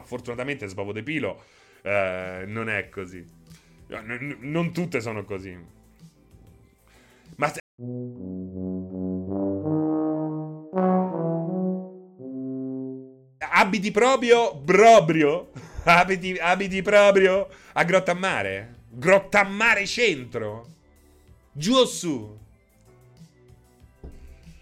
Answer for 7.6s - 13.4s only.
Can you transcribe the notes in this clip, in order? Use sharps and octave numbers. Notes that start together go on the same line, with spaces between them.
B2
F#2
F#2
F#2
G2
D#3
F#3
E3
F#3
C3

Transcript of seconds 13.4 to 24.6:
abiti proprio, proprio, abiti, abiti proprio a Grottammare? Grottammare centro? Giù o su?